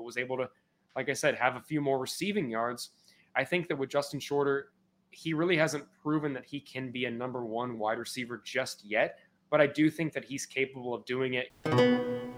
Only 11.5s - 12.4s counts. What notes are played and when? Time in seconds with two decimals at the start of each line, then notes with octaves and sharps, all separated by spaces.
11.66 D#3
11.72 B2
11.78 B3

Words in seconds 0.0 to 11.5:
was able to, like I said, have a few more receiving yards. I think that with Justin Shorter, he really hasn't proven that he can be a number one wide receiver just yet. But I do think that he's capable of doing it.